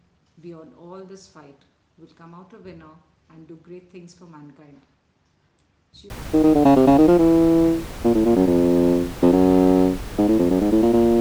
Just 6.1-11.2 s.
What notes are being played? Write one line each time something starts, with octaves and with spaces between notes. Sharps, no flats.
D#3
D#3
D3
C#3
C3
C#3
D#3
F3
E3
A#2
A2
A#2
F#2
F2
F2
F#2
G#2
A2
F2
F#2
G#2
A2
A#2
A#2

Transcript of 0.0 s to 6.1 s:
beyond all this fight, will come out a winner and do great things for mankind. She